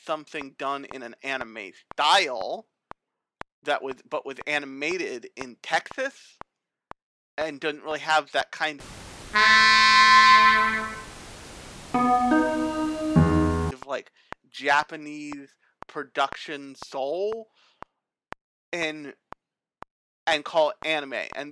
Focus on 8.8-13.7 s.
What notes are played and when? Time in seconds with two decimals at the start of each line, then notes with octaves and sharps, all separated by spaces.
9.36 A3 C6
11.94 B3
12.31 D#4
13.16 E2